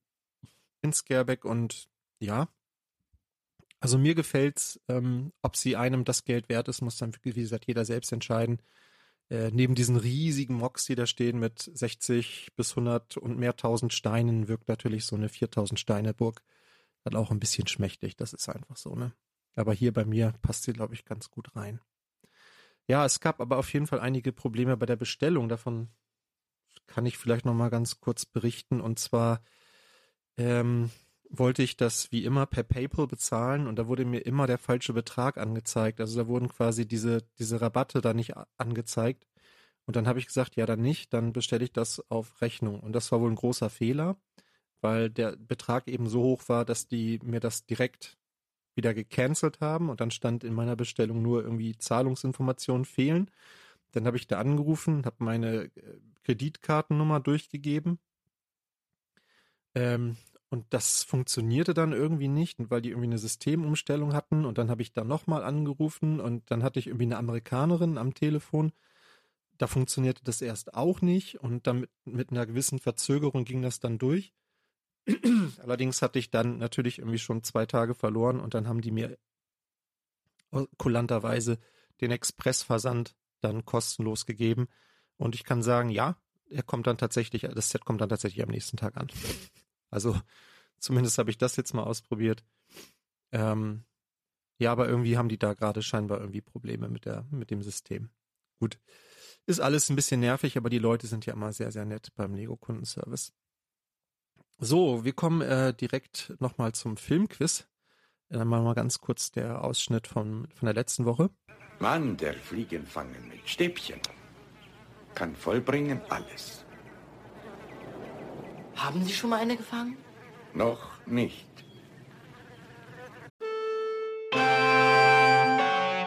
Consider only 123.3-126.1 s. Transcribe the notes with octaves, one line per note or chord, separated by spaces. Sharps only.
A4
C3 A4 C5 G5
C#5 F#5